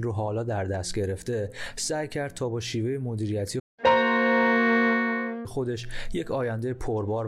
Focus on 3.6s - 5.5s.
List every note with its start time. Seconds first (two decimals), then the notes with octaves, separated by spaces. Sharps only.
3.85 A#3 F#4 C5 A#5